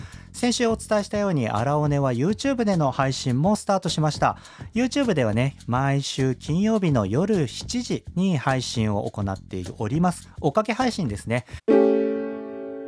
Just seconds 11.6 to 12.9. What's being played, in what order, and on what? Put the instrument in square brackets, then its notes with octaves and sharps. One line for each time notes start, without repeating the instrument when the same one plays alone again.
[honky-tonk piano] A3 C#4 G4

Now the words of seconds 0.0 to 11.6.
先週お伝えしたように、アラオネは YouTube での配信もスタートしました。YouTube ではね、毎週金曜日の夜7時に配信を行っております。追っかけ配信ですね。